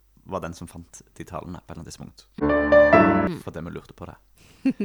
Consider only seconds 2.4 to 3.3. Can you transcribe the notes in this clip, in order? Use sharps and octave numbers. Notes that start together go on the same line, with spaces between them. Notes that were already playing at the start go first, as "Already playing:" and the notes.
Already playing: D2 D3 A3
D5
D5
G2 F#3 A3 E4 E5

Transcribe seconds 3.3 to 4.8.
For det vi lurte på det.